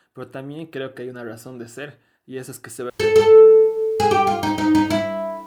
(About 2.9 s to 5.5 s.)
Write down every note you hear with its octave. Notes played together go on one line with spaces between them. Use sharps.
A4
A4
G#4
G4
F4
D#4
D#4
D#4
E4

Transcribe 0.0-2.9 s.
Pero también creo que hay una razón de ser y eso es que se va